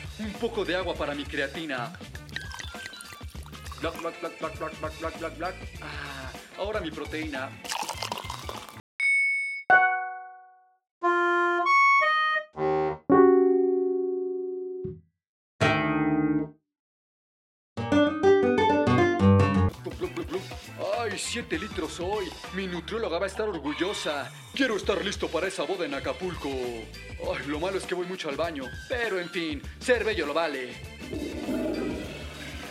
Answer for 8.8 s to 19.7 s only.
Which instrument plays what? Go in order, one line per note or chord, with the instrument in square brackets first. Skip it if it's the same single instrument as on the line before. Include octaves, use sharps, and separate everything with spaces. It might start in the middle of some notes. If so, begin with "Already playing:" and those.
[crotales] C#7
[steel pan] F#5
[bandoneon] F4
C#6
D#5
D#2
[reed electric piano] C#4 F#4 G4
[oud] D2 D#3 E5
[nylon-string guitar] A#2
D4
D#4
G4
B3
A4
D4
B2
F4
G2
C#3
F#2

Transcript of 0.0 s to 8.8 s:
un poco de agua para mi creatina. Black, black, black, black, black, black, black, black, black. Ah, ahora mi proteína.